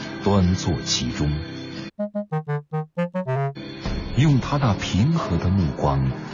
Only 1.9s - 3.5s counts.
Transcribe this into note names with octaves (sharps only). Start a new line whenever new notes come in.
G#3
G#3
D#3
D3
D#3
F3
F#3
C3
C#3